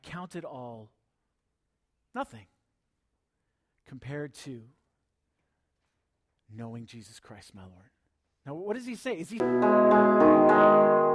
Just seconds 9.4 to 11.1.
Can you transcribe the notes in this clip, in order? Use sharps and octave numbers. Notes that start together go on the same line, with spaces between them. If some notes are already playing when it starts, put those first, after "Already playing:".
Already playing: B2 E4
G#3
G#3
D#3
G#3